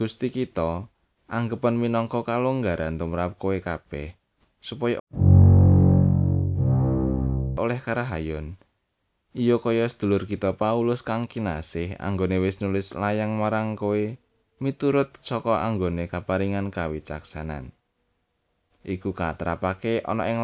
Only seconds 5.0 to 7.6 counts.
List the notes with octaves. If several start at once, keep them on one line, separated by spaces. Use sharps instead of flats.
F#1
C2